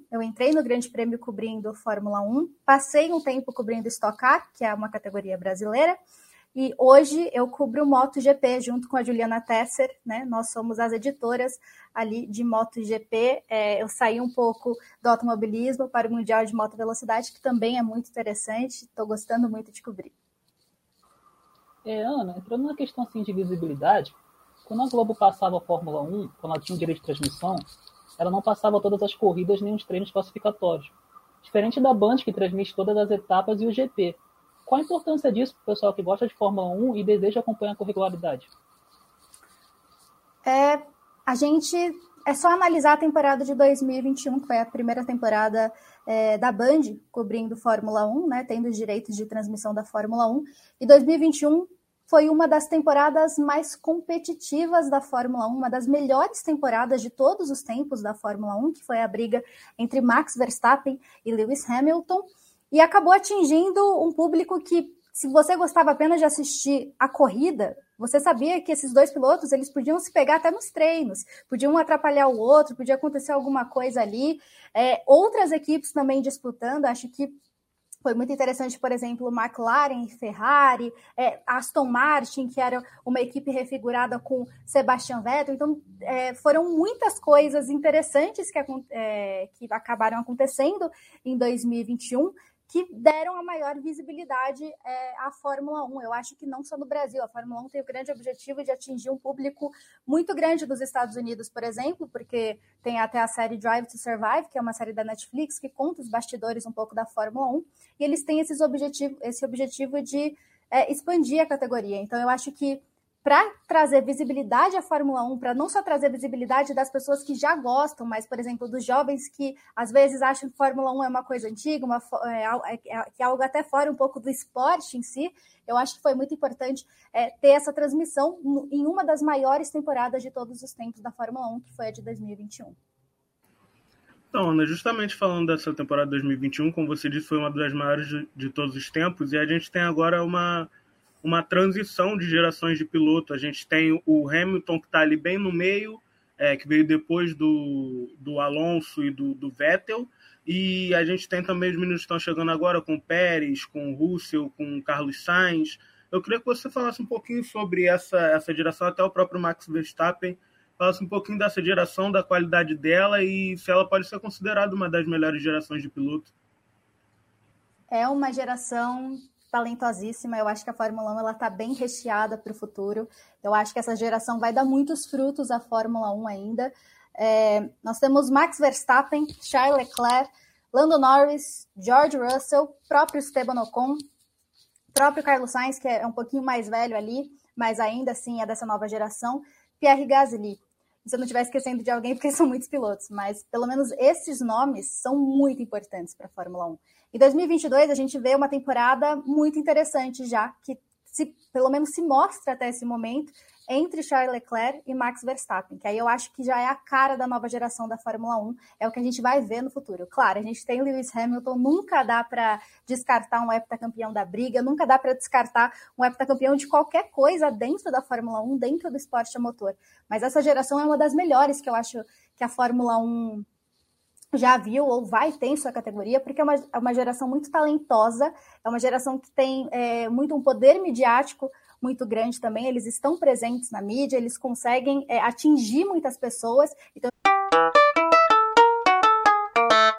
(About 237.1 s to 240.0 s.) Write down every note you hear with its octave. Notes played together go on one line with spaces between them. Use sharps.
G4
E3
D5
E4
E5
A4
A#4
F#4
A4
G#4
A#3
A3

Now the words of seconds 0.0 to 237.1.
Eu entrei no Grande Prêmio cobrindo Fórmula 1, passei um tempo cobrindo Stock Car, que é uma categoria brasileira. E hoje eu cubro o MotoGP junto com a Juliana Tesser, né? Nós somos as editoras ali de MotoGP. É, eu saí um pouco do automobilismo para o Mundial de Moto Velocidade, que também é muito interessante. Estou gostando muito de cobrir. É, Ana, entrando na questão assim, de visibilidade, quando a Globo passava a Fórmula 1, quando ela tinha o direito de transmissão, ela não passava todas as corridas nem os treinos classificatórios. Diferente da Band, que transmite todas as etapas e o GP. Qual a importância disso para o pessoal que gosta de Fórmula 1 e deseja acompanhar com regularidade? É, a gente é só analisar a temporada de 2021, que foi a primeira temporada é, da Band cobrindo Fórmula 1, né, tendo os direitos de transmissão da Fórmula 1. E 2021 foi uma das temporadas mais competitivas da Fórmula 1, uma das melhores temporadas de todos os tempos da Fórmula 1, que foi a briga entre Max Verstappen e Lewis Hamilton e acabou atingindo um público que, se você gostava apenas de assistir a corrida, você sabia que esses dois pilotos eles podiam se pegar até nos treinos, podiam atrapalhar o outro, podia acontecer alguma coisa ali. É, outras equipes também disputando, acho que foi muito interessante, por exemplo, McLaren Ferrari, é, Aston Martin, que era uma equipe refigurada com Sebastian Vettel. Então, é, foram muitas coisas interessantes que, é, que acabaram acontecendo em 2021 que deram a maior visibilidade é, à Fórmula 1. Eu acho que não só no Brasil, a Fórmula 1 tem o grande objetivo de atingir um público muito grande dos Estados Unidos, por exemplo, porque tem até a série Drive to Survive, que é uma série da Netflix que conta os bastidores um pouco da Fórmula 1, e eles têm esses objetivo, esse objetivo de é, expandir a categoria. Então, eu acho que para trazer visibilidade à Fórmula 1, para não só trazer visibilidade das pessoas que já gostam, mas, por exemplo, dos jovens que às vezes acham que Fórmula 1 é uma coisa antiga, uma, é, é, é, que é algo até fora um pouco do esporte em si, eu acho que foi muito importante é, ter essa transmissão em uma das maiores temporadas de todos os tempos da Fórmula 1, que foi a de 2021. Então, Ana, justamente falando dessa temporada 2021, como você disse, foi uma das maiores de, de todos os tempos, e a gente tem agora uma uma transição de gerações de piloto. A gente tem o Hamilton que está ali bem no meio, é, que veio depois do, do Alonso e do, do Vettel. E a gente tem também os meninos que estão chegando agora com o Pérez, com o Russell, com o Carlos Sainz. Eu queria que você falasse um pouquinho sobre essa, essa geração, até o próprio Max Verstappen, falasse um pouquinho dessa geração, da qualidade dela e se ela pode ser considerada uma das melhores gerações de piloto. É uma geração talentosíssima. Eu acho que a Fórmula 1 ela está bem recheada para o futuro. Eu acho que essa geração vai dar muitos frutos à Fórmula 1 ainda. É, nós temos Max Verstappen, Charles Leclerc, Lando Norris, George Russell, próprio Esteban Ocon, próprio Carlos Sainz, que é um pouquinho mais velho ali, mas ainda assim é dessa nova geração, Pierre Gasly. Se eu não estiver esquecendo de alguém, porque são muitos pilotos, mas pelo menos esses nomes são muito importantes para a Fórmula 1. Em 2022, a gente vê uma temporada muito interessante já, que se, pelo menos se mostra até esse momento, entre Charles Leclerc e Max Verstappen, que aí eu acho que já é a cara da nova geração da Fórmula 1, é o que a gente vai ver no futuro. Claro, a gente tem Lewis Hamilton, nunca dá para descartar um heptacampeão da briga, nunca dá para descartar um heptacampeão de qualquer coisa dentro da Fórmula 1, dentro do esporte a motor. Mas essa geração é uma das melhores que eu acho que a Fórmula 1 já viu ou vai ter em sua categoria, porque é uma, é uma geração muito talentosa, é uma geração que tem é, muito um poder midiático muito grande também, eles estão presentes na mídia, eles conseguem é, atingir muitas pessoas, então